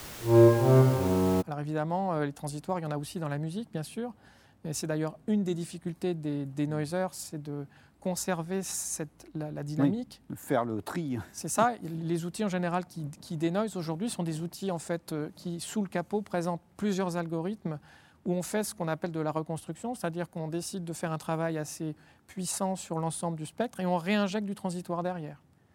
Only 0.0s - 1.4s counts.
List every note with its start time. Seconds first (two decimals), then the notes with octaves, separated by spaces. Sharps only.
0.21 A#2
0.57 C3
0.91 F#2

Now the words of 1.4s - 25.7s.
Alors évidemment, les transitoires, il y en a aussi dans la musique, bien sûr, mais c'est d'ailleurs une des difficultés des, des noisers, c'est de conserver cette, la, dynamique. faire le tri. C'est ça. Les outils en général qui, qui dénoisent aujourd'hui sont des outils en fait euh, qui, sous le capot, présentent plusieurs algorithmes où on fait ce qu'on appelle de la reconstruction, c'est-à-dire qu'on décide de faire un travail assez puissant sur l'ensemble du spectre et on réinjecte du transitoire derrière.